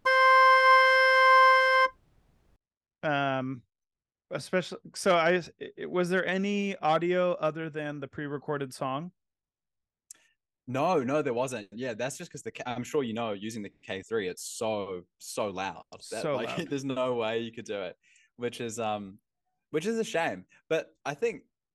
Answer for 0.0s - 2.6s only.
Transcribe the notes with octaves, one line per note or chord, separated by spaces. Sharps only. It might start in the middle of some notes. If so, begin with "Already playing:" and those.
C5 C6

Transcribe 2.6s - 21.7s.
Um, especially so I was there any audio other than the pre-recorded song? No, no, there wasn't. Yeah, that's just because the I'm sure you know using the K3, it's so so loud. That, so like, loud. there's no way you could do it, which is um, which is a shame. But I think,